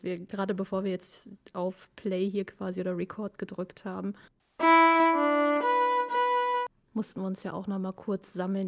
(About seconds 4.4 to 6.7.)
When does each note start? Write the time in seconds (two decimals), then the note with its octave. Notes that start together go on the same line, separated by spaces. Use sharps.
4.62 E4
5.15 D4
5.63 B4
6.11 B4